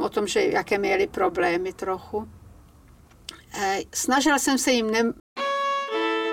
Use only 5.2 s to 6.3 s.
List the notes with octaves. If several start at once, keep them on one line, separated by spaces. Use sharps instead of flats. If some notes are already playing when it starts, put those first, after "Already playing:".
C#5
E4 A4